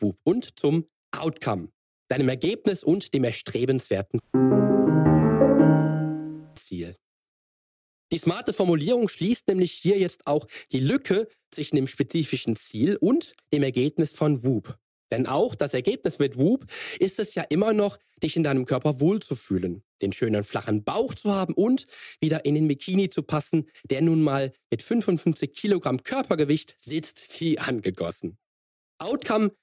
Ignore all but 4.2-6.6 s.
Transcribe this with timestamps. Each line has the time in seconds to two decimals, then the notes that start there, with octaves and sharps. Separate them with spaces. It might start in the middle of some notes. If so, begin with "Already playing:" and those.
4.34 C3
4.51 G#3
4.70 C3
4.86 D#3
5.05 D#2
5.22 A3
5.41 C#4
5.59 D#3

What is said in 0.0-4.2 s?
Whoop und zum Outcome, deinem Ergebnis und dem erstrebenswerten